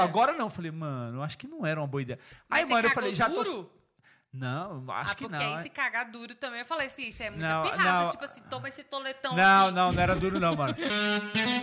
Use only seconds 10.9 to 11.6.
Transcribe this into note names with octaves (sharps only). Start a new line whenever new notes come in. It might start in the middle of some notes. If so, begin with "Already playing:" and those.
Already playing: G#3
A3
B3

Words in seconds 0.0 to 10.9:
agora não. Eu falei, mano, eu acho que não era uma boa ideia. Mas Aí, mano, eu falei, já tô. duro? Não, acho ah, que porque não. aí é. se cagar duro também. Eu falei assim, isso é muita Não, pirraça. não. Tipo assim, toma esse toletão Não, aqui. não, não era duro não, mano.